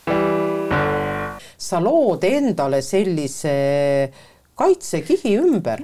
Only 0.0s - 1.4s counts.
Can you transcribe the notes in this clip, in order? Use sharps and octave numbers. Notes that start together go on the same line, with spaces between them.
E3 G3
G1 D3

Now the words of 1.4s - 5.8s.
sa lood endale sellise kaitsekihi ümber.